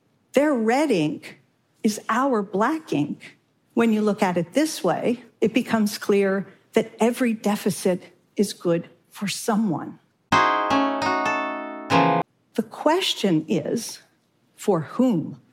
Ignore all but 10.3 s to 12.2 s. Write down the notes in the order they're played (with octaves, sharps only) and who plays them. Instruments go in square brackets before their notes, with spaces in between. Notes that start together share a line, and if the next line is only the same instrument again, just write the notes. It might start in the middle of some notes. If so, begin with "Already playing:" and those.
[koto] D#4 E4 F#4 G#4 C5
A3 C#4
D#4 F#4
A4
C#3 E3 F3 A#3 B3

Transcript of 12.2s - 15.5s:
The question is for whom?